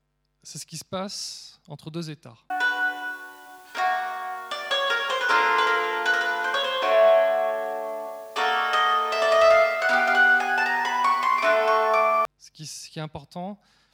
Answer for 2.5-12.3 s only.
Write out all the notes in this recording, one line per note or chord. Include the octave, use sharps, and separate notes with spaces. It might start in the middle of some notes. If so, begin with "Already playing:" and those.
Already playing: D4 F#4
B4
A#3 D#4 F#4
D5
C#5
A#4
C5
B4
A#3 D4 F4 A4 A#4
B4
A#4
B4
A#4
B4
C5
C#5
C5
A3 D4 F#4 C#5
A#3 D#4 F#4 A4 D5
D#5
E5
D5
D#5
E5
F5
F#5
B3 E4 G4 F5
F5
F#5
G#5
A5
A#5
B5
C#6
C6
D6
A3 D4 F#4 A4 C#6
C#6
D6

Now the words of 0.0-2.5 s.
c'est ce qui se passe entre deux états.